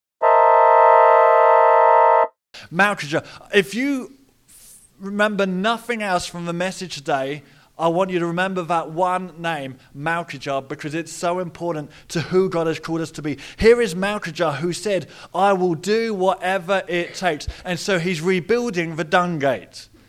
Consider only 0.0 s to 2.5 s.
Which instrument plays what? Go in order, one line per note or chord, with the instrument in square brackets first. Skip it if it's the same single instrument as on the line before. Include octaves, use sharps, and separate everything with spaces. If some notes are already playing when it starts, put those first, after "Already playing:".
[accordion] A#4 C5 D#5 E5 A5 A#5